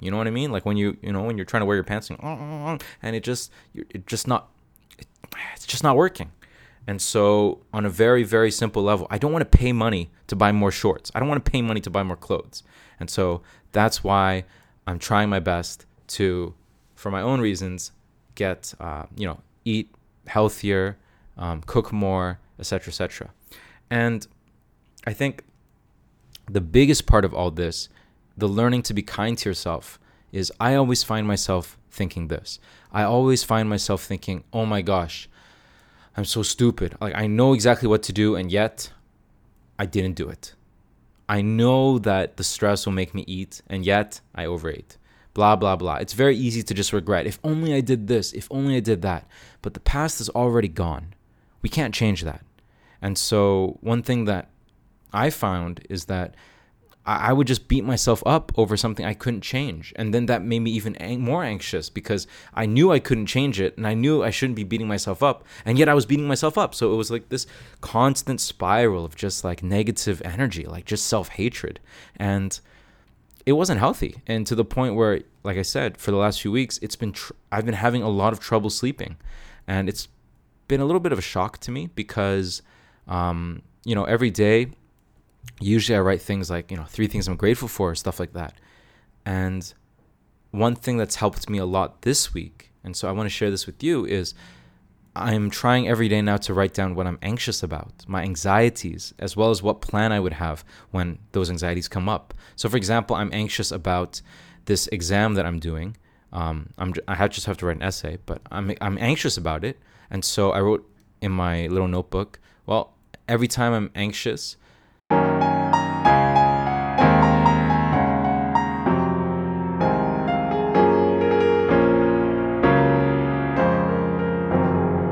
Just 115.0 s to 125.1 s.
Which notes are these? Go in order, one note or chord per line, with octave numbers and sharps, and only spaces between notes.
F#2 D#3 A#3 C#4 G#5
G#5
A#5
C#2 C#3 G#3 G#5
G#5
F#5
D#2 D#3 G#3 C4 G#5
A#5
A#5
G#5
D#2 C#3 G#3 C#4 F#5
F#5
A#5
F2 C3 F#3 C4
C2 C3 D#3 G#3 C4 G#5
F5
G#4
F#2 F3 A#3 C#4 G#4
A#4
G#4
A#4
A#1 A#2 F3 A#3 C#4
C#2 C#3 F#3 A#3 C#4
F2 C#3 G#3 C5
A#4
A#4
F#1 F2 D#3 F#3 C4 A#4
G#4